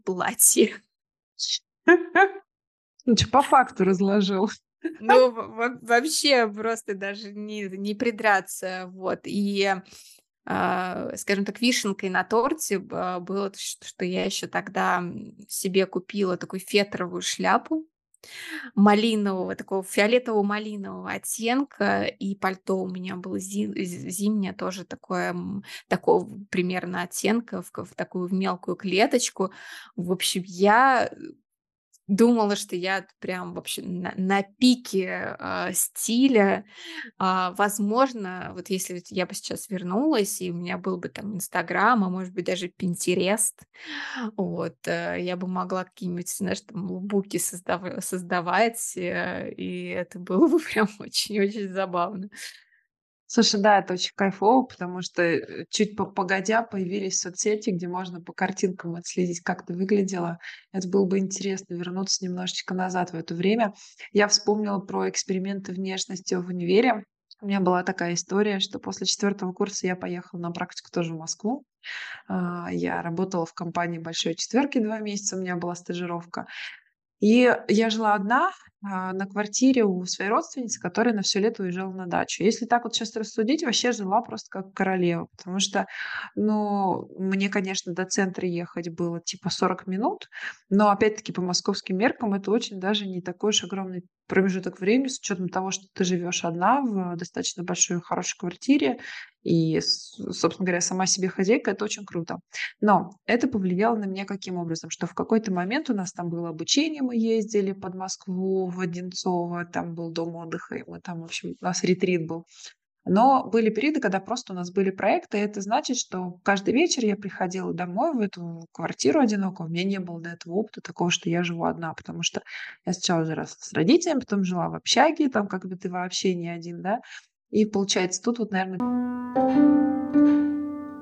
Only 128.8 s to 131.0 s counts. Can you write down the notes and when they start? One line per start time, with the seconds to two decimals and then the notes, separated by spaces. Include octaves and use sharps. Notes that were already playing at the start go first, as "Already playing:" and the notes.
Already playing: B3
129.36 C4
129.55 D4
130.13 D4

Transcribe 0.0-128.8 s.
платье. Ну, по факту разложил. Ну, во во вообще просто даже не не придраться. Вот. И, а, скажем так, вишенкой на торте ба было то, что я еще тогда, себе купила такую фетровую шляпу малинового, такого фиолетово-малинового оттенка, и пальто у меня было зи з зимнее, тоже такое, такого примерно оттенка, в в такую мелкую клеточку. В общем, я Думала, что я прям вообще на на пике, а, стиля. А, возможно, вот если я бы сейчас вернулась, и у меня был бы там "Инстаграм", а может быть, даже "Пинтерест", вот, э, я бы могла какие-нибудь, знаешь, там лукбуки создав создавать, э, и это было бы прям очень-очень забавно. Слушай, да, это очень кайфово, потому что, э, чуть по погодя появились соцсети, где можно по картинкам отследить, как ты выглядела. Это было бы интересно вернуться немножечко назад в это время. Я вспомнила про эксперименты внешности в универе. У меня была такая история, что после четвертого курса я поехала на практику тоже в Москву. А, я работала в компании "Большой четверки" 2 месяца, у меня была стажировка. И я жила одна, а, на квартире у своей родственницы, которая на всё лето уезжала на дачу. Если так вот щас рассудить, вообще жила просто как королева, потому что, ну, мне, конечно, до центра ехать было типа 40 минут, но опять-таки по московским меркам это очень даже не такой уж огромный промежуток времени с учетом того, что ты живешь одна в достаточно большой хорошей квартире и, собственно говоря, сама себе хозяйка. Это очень круто. Но это повлияло на меня каким образом? Что в какой-то момент у нас там было обучение, мы ездили под Москву, в Одинцово, там был дом отдыха, и мы там, в общем, у нас ретрит был. Но были периоды, когда просто у нас были проекты, и это значит, что каждый вечер я приходила домой в эту квартиру одинокую. У меня не было до этого опыта такого, что я живу одна, потому что я сначала жила с родителями, потом жила в общаге, там как бы ты вообще не один, да. И получается, тут вот, наверно,